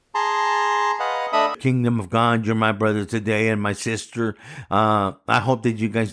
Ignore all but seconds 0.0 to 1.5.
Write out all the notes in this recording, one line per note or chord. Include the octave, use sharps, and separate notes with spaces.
G#4 A5 A#5 C6
B4 D#5 F5 F#5
A3 D4 D#5 E5 B5 D#6